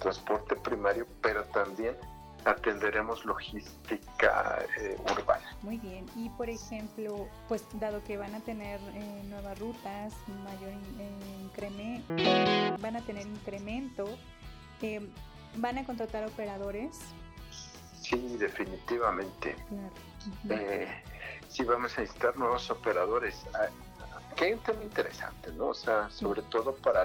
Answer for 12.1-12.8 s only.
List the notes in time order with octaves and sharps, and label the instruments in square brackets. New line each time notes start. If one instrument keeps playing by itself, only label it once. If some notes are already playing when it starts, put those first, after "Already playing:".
Already playing: [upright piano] E3
[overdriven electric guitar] F#3
[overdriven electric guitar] G#3 [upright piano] B3 F#4 C#5
[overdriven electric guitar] G#3